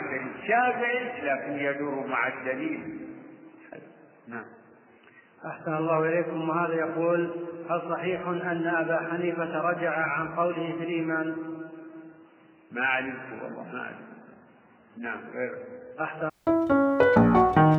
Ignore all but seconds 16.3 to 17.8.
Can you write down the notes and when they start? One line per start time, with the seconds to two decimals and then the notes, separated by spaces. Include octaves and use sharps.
16.47 E4
16.70 C#4
17.00 B4
17.16 A#1
17.35 F#4
17.56 D#3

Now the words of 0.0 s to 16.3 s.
الدليل. شافعي لكن يدور مع الدليل. نعم. أحسن الله إليكم. وهذا يقول هل صحيح أن أبا حنيفة رجع عن قوله في الإيمان؟ ما علمت والله ما علمت. نعم غير. أحسن